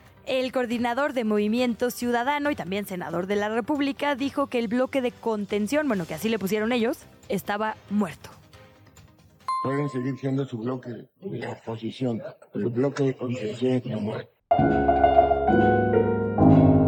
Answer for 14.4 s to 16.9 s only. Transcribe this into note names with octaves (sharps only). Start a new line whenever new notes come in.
F5
C#2 C#3 F3 F#5
F5
F#5
F5
F5
G#2 F#3 A#3 F4 B4 F#5
A#4
G#1 F#2 D#3 G#3